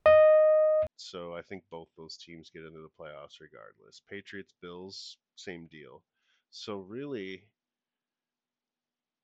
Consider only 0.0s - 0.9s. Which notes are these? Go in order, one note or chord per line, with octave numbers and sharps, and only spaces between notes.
D#5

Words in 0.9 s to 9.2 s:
So I think both those teams get into the playoffs regardless. Patriots, Bills, same deal. So really,